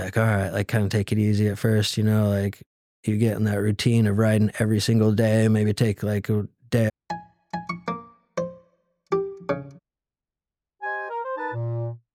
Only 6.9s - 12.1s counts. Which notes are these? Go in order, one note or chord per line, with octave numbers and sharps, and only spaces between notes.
G#5
G#5
C#6
A#3
C5
G4
C#3
G4 C5 D#5 G#5
A#4
C5
D#4 A#4 B4 A5
A#2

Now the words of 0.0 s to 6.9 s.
like, all right, like kind of take it easy at first, you know, like you get in that routine of riding every single day, maybe take like a day